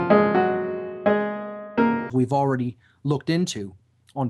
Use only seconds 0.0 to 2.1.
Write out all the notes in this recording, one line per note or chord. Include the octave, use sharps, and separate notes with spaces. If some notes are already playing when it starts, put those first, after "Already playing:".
Already playing: F3 F4
G#3 G#4
F#3 F#4
G#3 G#4
A#3 A#4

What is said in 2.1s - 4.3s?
we've already looked into on